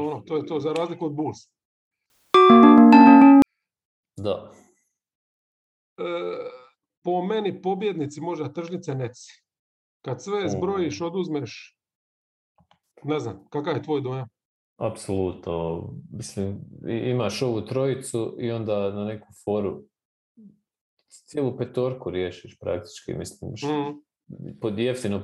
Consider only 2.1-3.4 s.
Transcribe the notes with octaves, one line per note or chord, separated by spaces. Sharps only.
F#4 D6
A#3
D4
A#3
C#4 A5
C#4
C#4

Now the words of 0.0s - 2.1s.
ono, to je to, za razliku od Bulls.